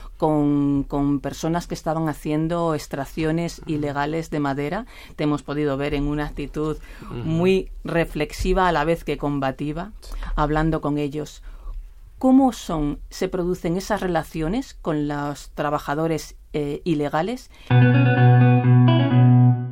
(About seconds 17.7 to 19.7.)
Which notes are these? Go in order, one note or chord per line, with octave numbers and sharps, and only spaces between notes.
B2 B3
B3
C#4
B3
B2 B3
B3
B2
E4
C#4
B2